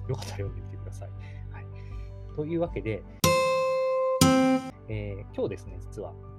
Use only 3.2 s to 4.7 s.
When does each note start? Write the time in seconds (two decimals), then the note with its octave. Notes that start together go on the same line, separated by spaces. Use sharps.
3.24 C5
4.21 C4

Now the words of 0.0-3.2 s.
よかったら読んでみてください。はい、というわけで、